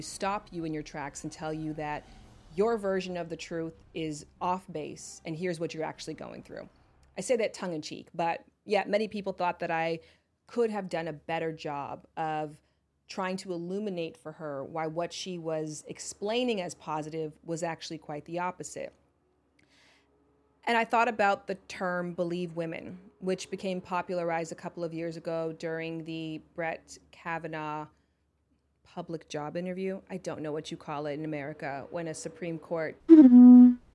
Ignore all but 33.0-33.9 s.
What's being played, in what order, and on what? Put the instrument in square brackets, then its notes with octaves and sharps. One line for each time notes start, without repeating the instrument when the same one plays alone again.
[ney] E4
D#4
C4
B3